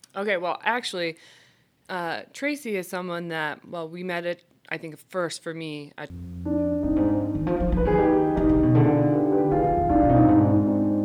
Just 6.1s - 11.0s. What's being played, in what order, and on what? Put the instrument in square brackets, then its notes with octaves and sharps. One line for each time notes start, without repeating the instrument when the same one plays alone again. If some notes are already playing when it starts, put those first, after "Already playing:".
Already playing: [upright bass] F2
[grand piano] D4
[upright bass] G2 [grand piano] C4 D#4
[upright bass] G#2
D#3
F3
F3
[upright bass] F3 [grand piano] B4
[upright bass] D#3 [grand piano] G#4
[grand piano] D#4 G4
[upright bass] D#3 [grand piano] D#4 G4
[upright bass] D3
B2
[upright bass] D3 [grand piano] F4 G#4
[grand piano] G4 B4
G4 B4
[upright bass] D#3 [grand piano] F4 G#4
[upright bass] D#3
F2
[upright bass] G2 [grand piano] D4 F4
[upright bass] B2
[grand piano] C4 D#4
[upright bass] G2
[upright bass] G#2 [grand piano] D4
[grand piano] D4
C4 D#4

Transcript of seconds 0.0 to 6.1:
Okay well actually uh, Tracy is someone that, well, we met at, I think, first for me at